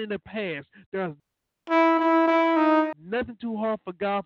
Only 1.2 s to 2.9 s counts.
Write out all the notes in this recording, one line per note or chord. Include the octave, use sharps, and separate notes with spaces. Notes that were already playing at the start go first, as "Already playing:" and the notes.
E4
E4
E4
D#4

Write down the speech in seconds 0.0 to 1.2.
in the past, there's